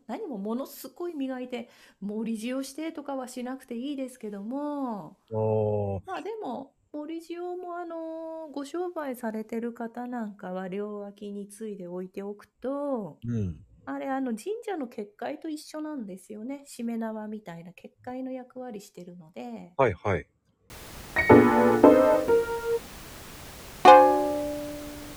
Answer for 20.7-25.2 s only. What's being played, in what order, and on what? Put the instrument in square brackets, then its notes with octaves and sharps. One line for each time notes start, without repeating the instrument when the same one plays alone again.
[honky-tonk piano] A#6 C#7
A#2 B3 D4 F4 G#4 A4
C4 D4 D#4 A4 B4 C5
A#4
[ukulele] D4 D5 G#5 [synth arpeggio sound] F#4 C5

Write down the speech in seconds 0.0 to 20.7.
何もものすごい磨いて、盛り塩してとかはしなくていいですけども、あまあでも、森塩もあの、ご商売されてる方なんかは両脇についで置いておくと、ーうん。あれあの神社の結界と一緒なんですよね。しめ縄みたいな結界の役割してるので、はいはい。